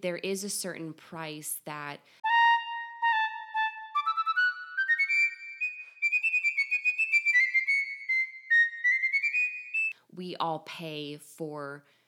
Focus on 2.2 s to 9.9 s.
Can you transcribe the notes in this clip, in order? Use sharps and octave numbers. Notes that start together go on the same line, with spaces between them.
A5
A#5
A#5
A5
A5
D6
E6
E6
E6
F#6
G6
A#6
C#7
D7
D#7
D7
D#7
E7
D#7
D7
C#7
D#7
D#7
E7
D7
D7
B6
C7
C7
C#7
C7
A#6
B6
C7
C7
C#7
D7
D#7
E7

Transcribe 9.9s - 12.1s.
we all pay for